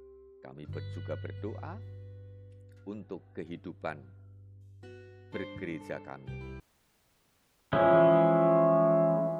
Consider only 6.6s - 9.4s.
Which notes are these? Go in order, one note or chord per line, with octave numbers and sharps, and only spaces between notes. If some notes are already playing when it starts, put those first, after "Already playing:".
E3 F3 G#3 C#4 E4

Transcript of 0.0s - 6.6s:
kami juga berdoa untuk kehidupan bergereja kami,